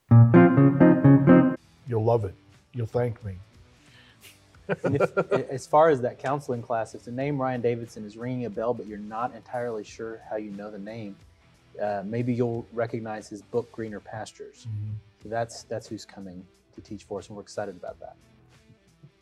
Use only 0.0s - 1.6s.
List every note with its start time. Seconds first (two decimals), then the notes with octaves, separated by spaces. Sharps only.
0.11 A#2
0.34 F3 C4 F4
0.57 C#3
0.80 F3 C4 D#4
1.04 C#3
1.27 F3 C4 D#4